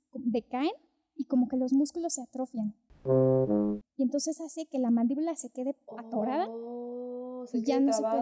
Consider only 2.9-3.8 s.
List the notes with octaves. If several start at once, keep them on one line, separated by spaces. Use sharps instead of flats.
C3
G#2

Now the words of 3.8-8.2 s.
Y entonces hace que la mandíbula se quede atorada. Oh, se ya no se